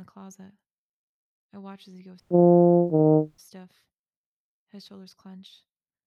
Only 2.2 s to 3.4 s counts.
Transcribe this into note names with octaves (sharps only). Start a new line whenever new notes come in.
F3
D#3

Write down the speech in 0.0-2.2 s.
the closet? I watch as he goes